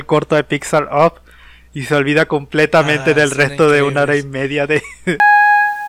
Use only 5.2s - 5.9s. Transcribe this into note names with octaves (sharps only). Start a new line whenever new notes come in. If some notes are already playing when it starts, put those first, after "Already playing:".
Already playing: G#5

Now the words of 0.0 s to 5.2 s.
corto de Pixar Up y se olvida completamente Ah, del resto de una hora y media de,